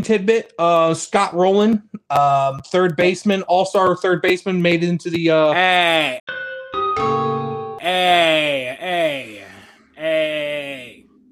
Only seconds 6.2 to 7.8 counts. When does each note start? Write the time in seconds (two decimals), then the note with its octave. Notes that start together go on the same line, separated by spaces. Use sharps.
6.29 C5 F#6
6.74 G4 D#6
6.96 A2 C#3 A#3 G4 A4 C#5